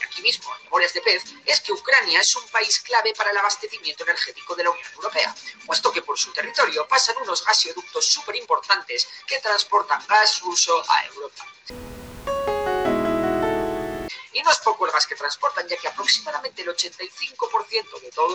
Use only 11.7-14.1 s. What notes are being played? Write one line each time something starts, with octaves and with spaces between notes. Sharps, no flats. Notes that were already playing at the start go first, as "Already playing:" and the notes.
Already playing: E2 G#3 B4
C#5
G#4
F#4
B2 G#3 D#4 E4
E4
F#4
A4